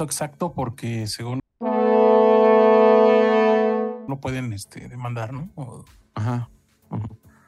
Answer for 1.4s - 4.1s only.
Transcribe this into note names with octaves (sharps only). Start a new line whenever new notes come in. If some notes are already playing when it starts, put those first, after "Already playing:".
A3 B3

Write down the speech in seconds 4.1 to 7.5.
lo pueden este, demandar, ¿no? O- Ajá, ajá.